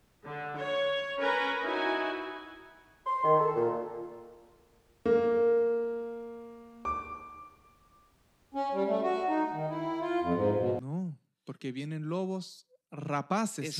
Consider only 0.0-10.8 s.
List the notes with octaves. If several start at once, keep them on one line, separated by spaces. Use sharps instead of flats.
D3
C#5
C#4 A#4 B4 G#5 A#5
D#4 E4 F#4 G#5
C6
D#3
A4
A#2
A#3
D6
C#4
G3
A3
F#4
D#4
D#3
E4
F4
F2
G#2
B2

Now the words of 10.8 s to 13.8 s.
No, porque vienen lobos rapaces.